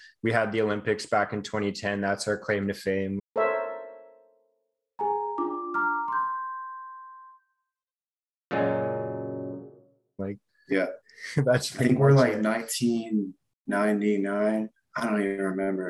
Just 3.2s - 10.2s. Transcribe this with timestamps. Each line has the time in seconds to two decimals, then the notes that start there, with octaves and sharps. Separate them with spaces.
3.36 A4 A#4 C5 C#5 E5
4.99 G#4 G#5 A#5
5.38 D4 F4 D6
5.74 A#5 D6 F6
6.08 C6 G6
8.51 F#2 A#2 C#3 F#3 G#3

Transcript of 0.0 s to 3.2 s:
We had the Olympics back in 2010. That's our claim to fame.